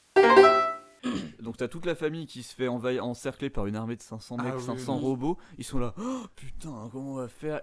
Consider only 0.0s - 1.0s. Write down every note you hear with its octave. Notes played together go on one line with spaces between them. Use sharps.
G4
A#3
C5
G4
E5